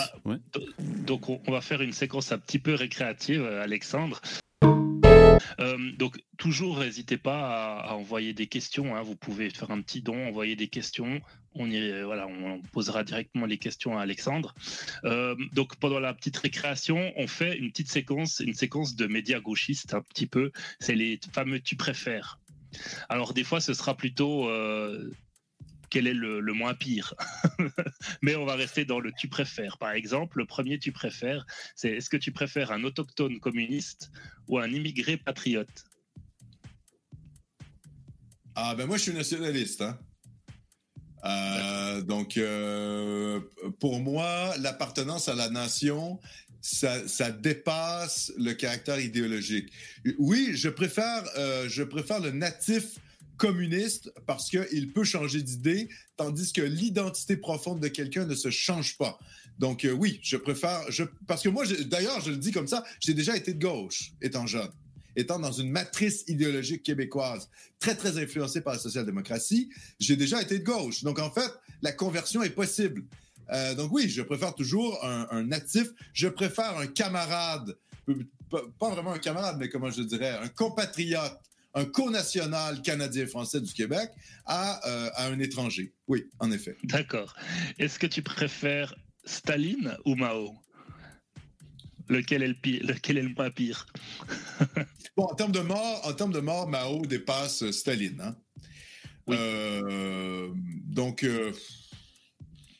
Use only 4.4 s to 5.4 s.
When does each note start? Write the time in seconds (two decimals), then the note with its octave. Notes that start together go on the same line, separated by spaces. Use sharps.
4.62 D3 G#3 D#4
5.04 E1 G#4 A4 E5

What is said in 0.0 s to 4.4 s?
ah, ouais. Donc, on va faire une séquence un petit peu récréative, Alexandre.